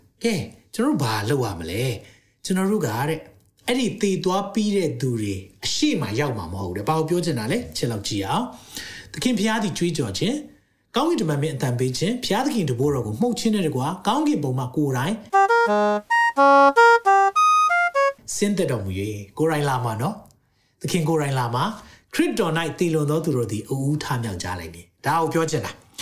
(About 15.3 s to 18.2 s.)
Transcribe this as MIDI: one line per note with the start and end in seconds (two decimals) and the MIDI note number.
15.33 15.45 67
15.49 15.66 70
15.67 15.97 56
16.11 16.29 82
16.37 16.69 61
16.77 16.96 70
17.06 17.28 67
17.36 17.67 87
17.70 17.87 77
17.95 18.08 73